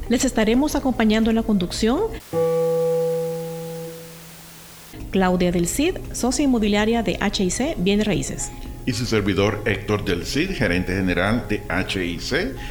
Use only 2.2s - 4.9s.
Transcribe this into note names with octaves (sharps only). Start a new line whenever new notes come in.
E3